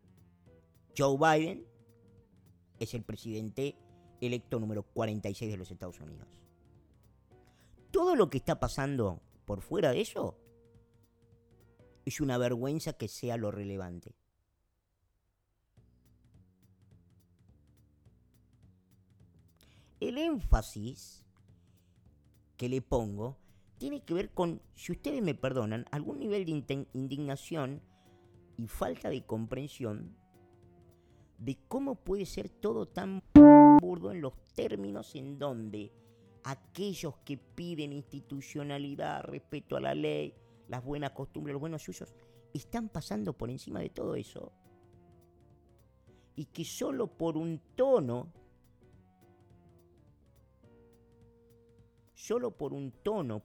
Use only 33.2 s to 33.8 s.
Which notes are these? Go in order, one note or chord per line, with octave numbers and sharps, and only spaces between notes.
D4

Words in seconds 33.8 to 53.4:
burdo en los términos en donde aquellos que piden institucionalidad, respeto a la ley, las buenas costumbres, los buenos usos, están pasando por encima de todo eso. Y que solo por un tono, solo por un tono,